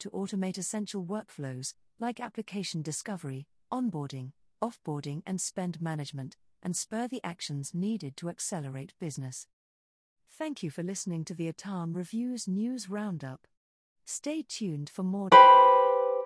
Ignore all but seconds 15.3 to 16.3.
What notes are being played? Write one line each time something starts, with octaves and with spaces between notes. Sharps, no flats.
G4 B4 C5 B5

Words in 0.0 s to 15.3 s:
to automate essential workflows, like application discovery, onboarding, offboarding, and spend management, and spur the actions needed to accelerate business. Thank you for listening to the ITAM Reviews News Roundup. Stay tuned for more